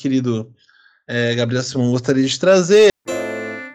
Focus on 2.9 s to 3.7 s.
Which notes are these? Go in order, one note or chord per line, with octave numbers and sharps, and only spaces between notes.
A2 C4 D4 F4 C#5 D#5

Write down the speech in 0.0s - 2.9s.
querido é, Gabriel Simão gostaria de trazer